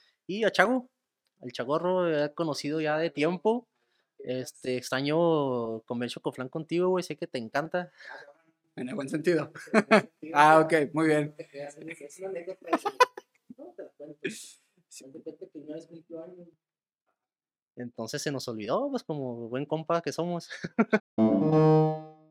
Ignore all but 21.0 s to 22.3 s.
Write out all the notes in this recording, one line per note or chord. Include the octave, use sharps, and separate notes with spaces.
A2
G2
D#3
D#3